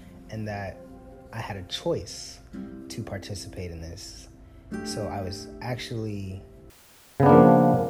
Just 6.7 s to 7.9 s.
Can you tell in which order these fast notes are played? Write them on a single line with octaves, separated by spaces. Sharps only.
C#3 B3 D4 A#3 F3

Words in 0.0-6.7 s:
and that I had a choice to participate in this. So I was actually